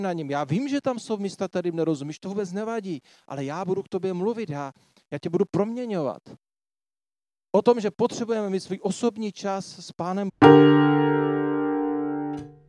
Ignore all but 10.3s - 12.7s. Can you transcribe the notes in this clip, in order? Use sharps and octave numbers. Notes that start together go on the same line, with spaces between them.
D3 G4 A#4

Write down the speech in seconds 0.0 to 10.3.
na ním. Já vím, že tam jsou místa, kterým nerozumíš, to vůbec nevadí, ale já budu k tobě mluvit, já, já tě budu proměňovat. O tom, že potřebujeme mít svůj osobní čas s Pánem